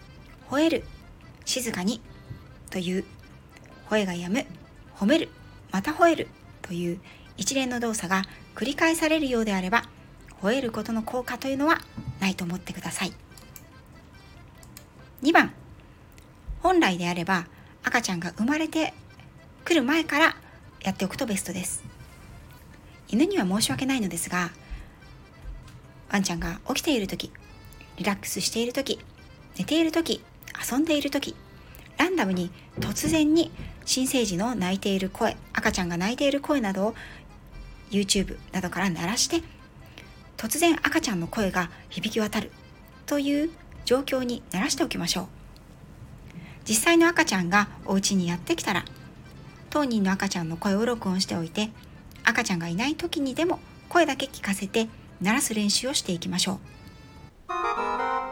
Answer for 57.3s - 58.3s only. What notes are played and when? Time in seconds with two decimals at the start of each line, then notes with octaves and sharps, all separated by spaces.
57.49 F4 F#4 D#6
57.64 G#4 A#4 D6 D#6
57.77 G#3 B3 A#4 E6
57.98 C4 A#4 F#5 C6